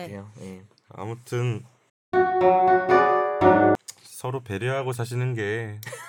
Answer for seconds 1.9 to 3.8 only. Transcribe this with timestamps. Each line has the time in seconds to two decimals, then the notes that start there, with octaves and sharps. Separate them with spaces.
2.13 F#4
2.41 F#3
2.67 F#4
2.89 F#4 G#4 B4 D5
3.41 G#2 F#3 D4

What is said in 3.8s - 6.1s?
서로 배려하고 사시는 게